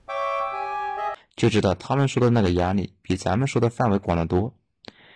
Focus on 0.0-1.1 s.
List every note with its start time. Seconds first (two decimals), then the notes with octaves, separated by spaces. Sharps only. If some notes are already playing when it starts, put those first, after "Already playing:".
0.09 C#5 E5 G5 D6
0.53 G4 G#5
0.97 G#4 D#5 E5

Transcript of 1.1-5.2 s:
就知道他们说的那个压力比咱们说的范围广得多。